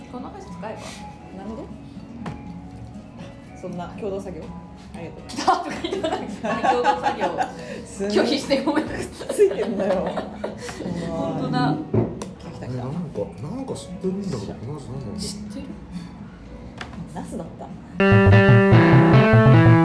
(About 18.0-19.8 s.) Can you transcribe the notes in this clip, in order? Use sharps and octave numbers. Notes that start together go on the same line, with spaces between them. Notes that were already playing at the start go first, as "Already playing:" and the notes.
Already playing: G3
A2
G2
A2 G3
C3
A#2
A#2 E3
C3
C3 A3
A#2
C3
A#2 E3
A#2